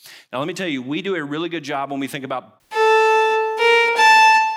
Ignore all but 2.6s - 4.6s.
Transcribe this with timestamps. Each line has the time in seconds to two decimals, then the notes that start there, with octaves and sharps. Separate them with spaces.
2.73 A4
3.58 A#4
3.96 A5